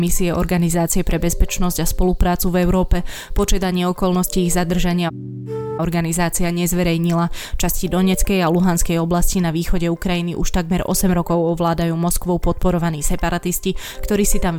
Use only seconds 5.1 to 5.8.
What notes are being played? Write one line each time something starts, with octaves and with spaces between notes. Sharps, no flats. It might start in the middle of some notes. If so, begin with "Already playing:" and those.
Already playing: B2 G3 B3 D4 F#4
A4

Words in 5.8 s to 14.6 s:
organizácia nezverejnila. Časti Donetskej a Luhanskej oblasti na východe Ukrajiny už takmer 8 rokov ovládajú Moskvou podporovaní separatisti, ktorí si tam